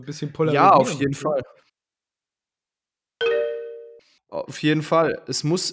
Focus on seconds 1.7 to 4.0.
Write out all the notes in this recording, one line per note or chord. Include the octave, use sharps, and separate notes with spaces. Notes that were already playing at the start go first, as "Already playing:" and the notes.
A#4
G4
D5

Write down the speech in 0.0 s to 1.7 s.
bisschen polarisieren. Ja, auf jeden Fall.